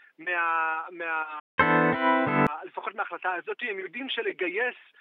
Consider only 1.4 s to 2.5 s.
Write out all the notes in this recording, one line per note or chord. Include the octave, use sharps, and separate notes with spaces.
E3 B3 D4 A4 C5
C4 E4 B4
D3 G3 B3 E4 A4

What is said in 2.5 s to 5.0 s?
לפחות מההחלטה הזאת. הם יודעים שלגייס